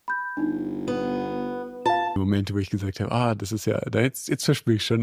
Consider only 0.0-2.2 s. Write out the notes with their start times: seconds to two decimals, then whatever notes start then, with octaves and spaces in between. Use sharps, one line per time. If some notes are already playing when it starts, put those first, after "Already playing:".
0.08 B5 G6
0.37 G1 D4 D#4
0.88 B3
1.86 F4 F5 A5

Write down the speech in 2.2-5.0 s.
Momente, wo ich gesagt habe, ah, das ist ja, da jetzt, jetzt verspüre ich schon